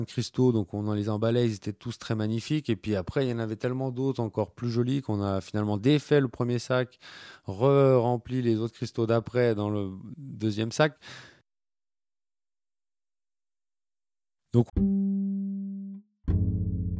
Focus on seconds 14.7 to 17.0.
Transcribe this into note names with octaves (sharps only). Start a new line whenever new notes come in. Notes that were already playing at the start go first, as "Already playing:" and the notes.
G3
G#1 F2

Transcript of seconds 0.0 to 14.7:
cristaux, donc on en les emballait, ils étaient tous très magnifiques. Et puis après, il y en avait tellement d'autres encore plus jolis qu'on a finalement défait le premier sac, re-rempli les autres cristaux d'après dans le deuxième sac. Donc